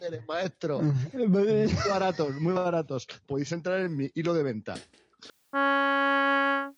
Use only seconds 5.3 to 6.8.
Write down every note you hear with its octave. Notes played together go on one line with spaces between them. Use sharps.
C#4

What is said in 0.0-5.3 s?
eres maestro. Muy baratos, muy baratos. Podéis entrar en mi hilo de venta.